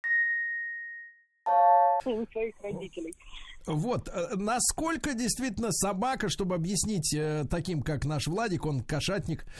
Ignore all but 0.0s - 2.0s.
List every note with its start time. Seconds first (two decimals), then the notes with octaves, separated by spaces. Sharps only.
0.04 A#6
1.46 C#5 F5 A5